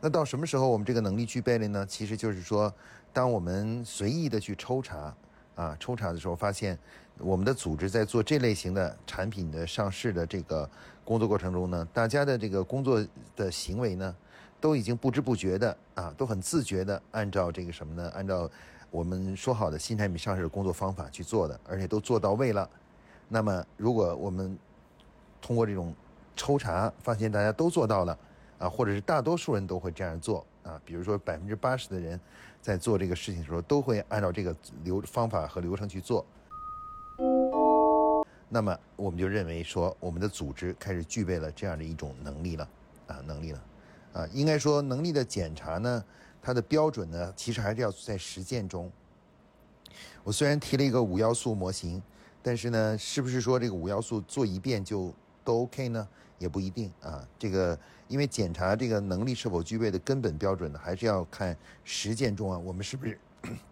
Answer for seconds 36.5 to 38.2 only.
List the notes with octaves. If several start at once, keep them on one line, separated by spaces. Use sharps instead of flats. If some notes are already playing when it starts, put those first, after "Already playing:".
D#6
C4 E4 C5 F#5
D#4 A4 D#5 F5 A5 C#6